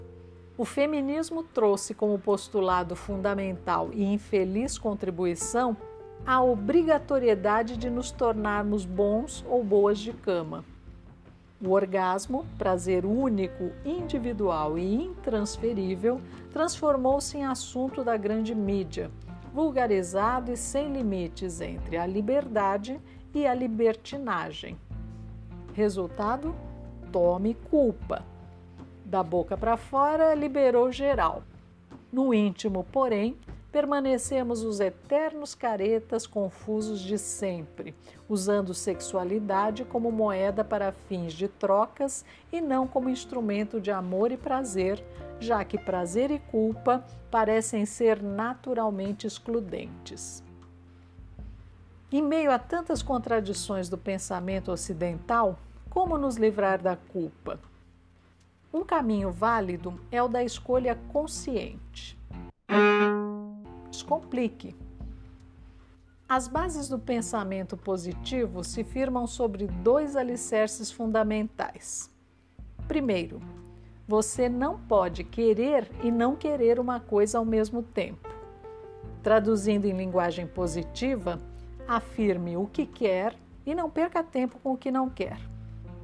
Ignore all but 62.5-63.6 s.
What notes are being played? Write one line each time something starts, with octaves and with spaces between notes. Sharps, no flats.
G#3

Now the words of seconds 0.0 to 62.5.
O feminismo trouxe como postulado fundamental e infeliz contribuição a obrigatoriedade de nos tornarmos bons ou boas de cama. O orgasmo, prazer único, individual e intransferível, transformou-se em assunto da grande mídia, vulgarizado e sem limites entre a liberdade e a libertinagem. Resultado? tome culpa. Da boca para fora, liberou geral. No íntimo, porém, permanecemos os eternos caretas confusos de sempre, usando sexualidade como moeda para fins de trocas e não como instrumento de amor e prazer, já que prazer e culpa parecem ser naturalmente excludentes. Em meio a tantas contradições do pensamento ocidental, como nos livrar da culpa? Um caminho válido é o da escolha consciente